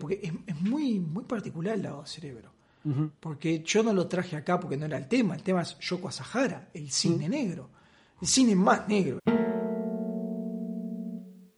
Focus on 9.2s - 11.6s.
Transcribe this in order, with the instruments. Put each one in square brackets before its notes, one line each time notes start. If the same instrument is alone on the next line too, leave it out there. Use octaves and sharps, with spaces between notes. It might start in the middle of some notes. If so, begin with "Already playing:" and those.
[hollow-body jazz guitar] F#3 A3 A#3